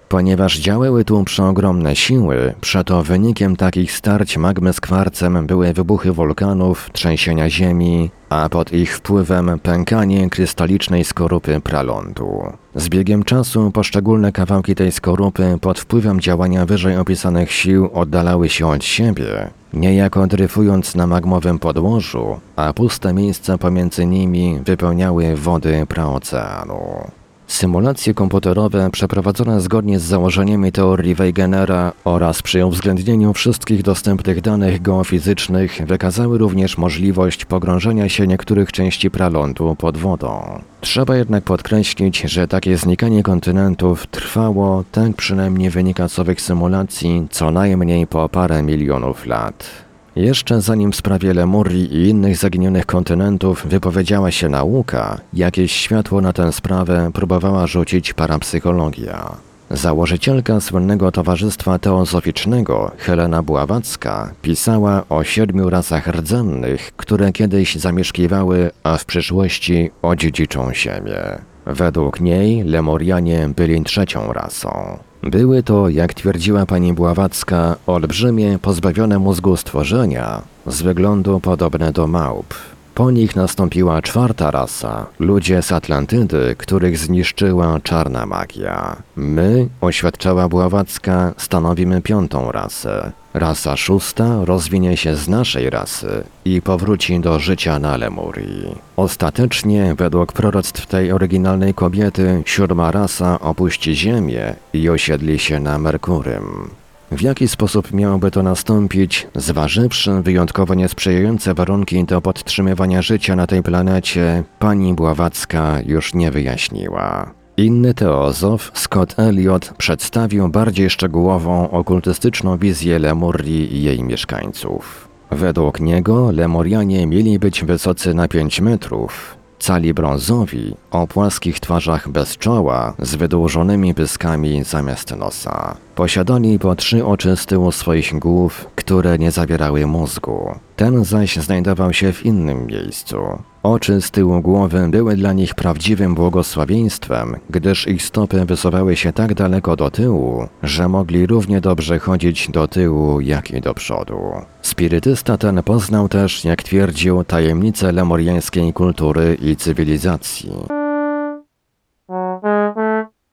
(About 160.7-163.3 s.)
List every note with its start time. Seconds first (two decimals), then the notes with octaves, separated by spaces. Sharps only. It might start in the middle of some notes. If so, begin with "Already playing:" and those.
Already playing: D4
162.10 F#3
162.44 G#3
162.77 A3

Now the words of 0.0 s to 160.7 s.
Ponieważ działały tu przeogromne siły, przeto wynikiem takich starć magmy z kwarcem były wybuchy wulkanów, trzęsienia ziemi, a pod ich wpływem pękanie krystalicznej skorupy pralądu. Z biegiem czasu poszczególne kawałki tej skorupy pod wpływem działania wyżej opisanych sił oddalały się od siebie, niejako dryfując na magmowym podłożu, a puste miejsca pomiędzy nimi wypełniały wody praoceanu. Symulacje komputerowe przeprowadzone zgodnie z założeniami teorii Wegenera oraz przy uwzględnieniu wszystkich dostępnych danych geofizycznych wykazały również możliwość pogrążenia się niektórych części pralądu pod wodą. Trzeba jednak podkreślić, że takie znikanie kontynentów trwało, tak przynajmniej wynika z owych symulacji, co najmniej po parę milionów lat. Jeszcze zanim w sprawie Lemurii i innych zaginionych kontynentów wypowiedziała się nauka, jakieś światło na tę sprawę próbowała rzucić parapsychologia. Założycielka słynnego Towarzystwa Teozoficznego, Helena Bławacka, pisała o siedmiu rasach rdzennych, które kiedyś zamieszkiwały, a w przyszłości odziedziczą ziemię. Według niej Lemurianie byli trzecią rasą. Były to, jak twierdziła pani Bławacka, olbrzymie, pozbawione mózgu stworzenia, z wyglądu podobne do małp. Po nich nastąpiła czwarta rasa, ludzie z Atlantydy, których zniszczyła czarna magia. My, oświadczała Bławacka, stanowimy piątą rasę. Rasa szósta rozwinie się z naszej rasy i powróci do życia na Lemurii. Ostatecznie, według proroctw tej oryginalnej kobiety, siódma rasa opuści Ziemię i osiedli się na Merkurym. W jaki sposób miałoby to nastąpić, zważywszy wyjątkowo niesprzyjające warunki do podtrzymywania życia na tej planecie, pani Bławacka już nie wyjaśniła. Inny teozof, Scott Elliot, przedstawił bardziej szczegółową okultystyczną wizję Lemurii i jej mieszkańców. Według niego Lemurianie mieli być wysocy na 5 metrów, cali brązowi, o płaskich twarzach bez czoła, z wydłużonymi pyskami zamiast nosa. Posiadali po trzy oczy z tyłu swoich głów, które nie zawierały mózgu. Ten zaś znajdował się w innym miejscu. Oczy z tyłu głowy były dla nich prawdziwym błogosławieństwem, gdyż ich stopy wysuwały się tak daleko do tyłu, że mogli równie dobrze chodzić do tyłu, jak i do przodu. Spirytysta ten poznał też, jak twierdził, tajemnice lemuriańskiej kultury i cywilizacji.